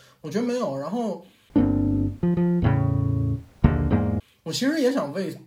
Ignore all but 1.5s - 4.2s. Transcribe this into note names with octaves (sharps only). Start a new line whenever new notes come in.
G1 A#3 C4 D4
F3
F3
E2 A2 C#3
A#1 D#2 D3 A#3
E2 G#2 G#3 A#3